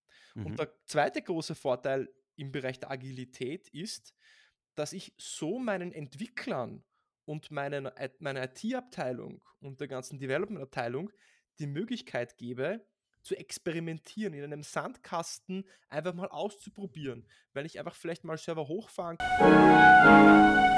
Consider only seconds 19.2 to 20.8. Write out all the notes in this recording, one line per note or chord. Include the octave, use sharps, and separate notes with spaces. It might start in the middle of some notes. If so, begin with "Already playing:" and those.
Already playing: F#5
D#3 F#3 A3 C#4 G#5
F#5
D#3 G#3 C#4 F5
F#5